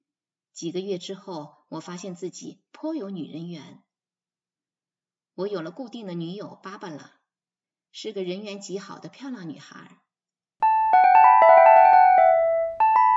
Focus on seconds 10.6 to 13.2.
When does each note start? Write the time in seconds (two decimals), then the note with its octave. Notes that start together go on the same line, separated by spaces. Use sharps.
10.63 A5
10.93 F#5
11.04 G5
11.15 A5
11.24 B5
11.42 E5
11.49 F#5
11.57 G5
11.66 A5
11.76 F#5
11.85 G5
11.93 F#5
12.18 E5
12.80 A5
12.96 B5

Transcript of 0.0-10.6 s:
几个月之后，我发现自己颇有女人缘。我有了固定的女友芭芭拉，是个人缘极好的漂亮女孩。